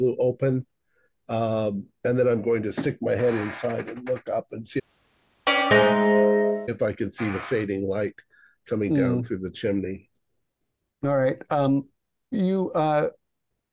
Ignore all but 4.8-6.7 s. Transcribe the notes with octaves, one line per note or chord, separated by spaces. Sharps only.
C#4 D5 G5
G#3 D#4 G#4 C5 E5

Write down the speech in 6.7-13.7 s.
if i can see the fading light coming down through the chimney all right, um, you uh,